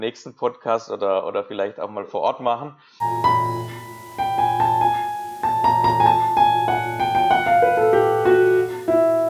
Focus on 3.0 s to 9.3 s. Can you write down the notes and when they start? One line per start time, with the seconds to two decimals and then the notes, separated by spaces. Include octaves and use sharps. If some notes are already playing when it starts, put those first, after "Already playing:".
Already playing: G#5 A#5
3.24 B5
4.18 G5
4.38 G#5
4.60 A5
4.81 G#5
5.43 A5
5.64 A#5
5.84 A#5
6.00 G#5
6.06 A5
6.37 G#5
6.68 F#5
7.00 G5
7.15 G5
7.31 F#5
7.46 F5
7.62 B4
7.77 A4
7.93 G4
8.25 F#4
8.88 E4